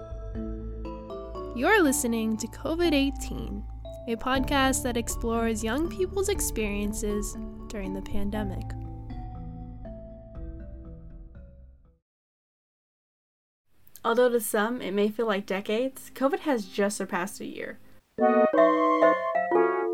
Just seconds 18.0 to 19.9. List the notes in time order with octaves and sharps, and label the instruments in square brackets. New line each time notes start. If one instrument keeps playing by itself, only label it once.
[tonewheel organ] A#3 B3 A4 [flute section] F#4 D#5
[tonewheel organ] D#4 B4 [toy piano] C#5 E5 [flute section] C6 C#6
[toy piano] C5 D#5 E5
[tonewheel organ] E5 [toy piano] F5
[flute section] C#4 [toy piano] F4 A4 [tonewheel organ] F#4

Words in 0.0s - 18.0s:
You're listening to COVID 18, a podcast that explores young people's experiences during the pandemic. Although to some it may feel like decades, COVID has just surpassed a year,